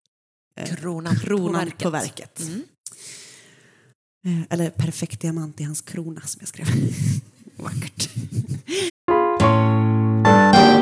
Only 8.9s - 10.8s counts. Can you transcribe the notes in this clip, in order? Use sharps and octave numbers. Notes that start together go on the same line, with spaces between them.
F4 G#4 B5
A2 C#4 C#5 C6 C#6
G2 D4 A4 A5
G#1 D3 A#3 G4 F#5 G5